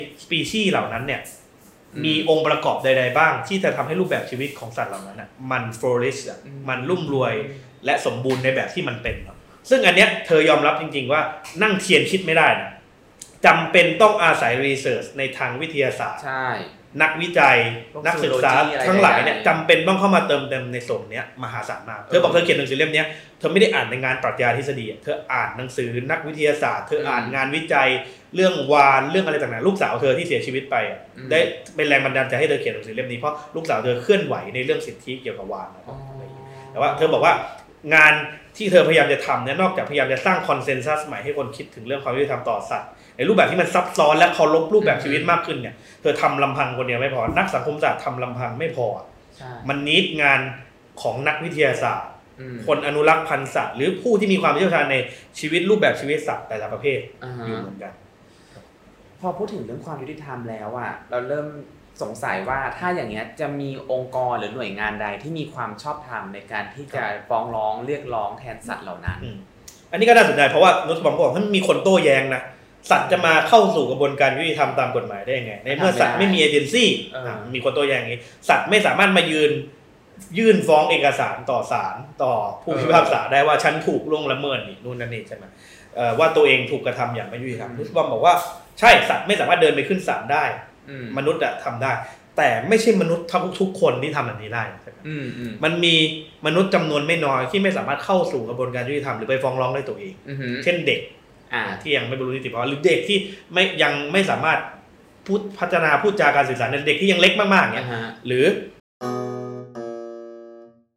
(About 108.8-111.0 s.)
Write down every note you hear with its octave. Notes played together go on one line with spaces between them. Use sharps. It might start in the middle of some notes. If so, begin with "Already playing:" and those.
B2 G#3 F#4 G5 D#6
A#2